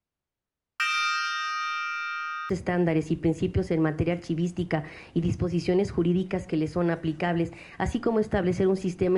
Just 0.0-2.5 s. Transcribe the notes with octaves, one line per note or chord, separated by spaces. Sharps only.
D#6 F6 G6 A#6 D7 E7